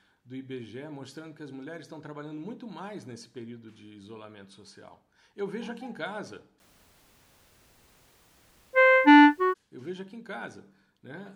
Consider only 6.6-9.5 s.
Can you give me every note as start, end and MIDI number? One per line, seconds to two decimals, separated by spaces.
8.76 9.01 72
9.06 9.27 62
9.40 9.51 66